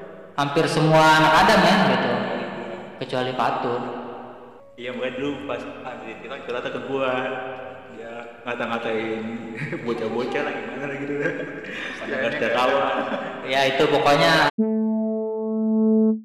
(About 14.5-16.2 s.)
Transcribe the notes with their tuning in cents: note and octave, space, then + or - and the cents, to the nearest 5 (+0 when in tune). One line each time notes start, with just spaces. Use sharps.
A3 -5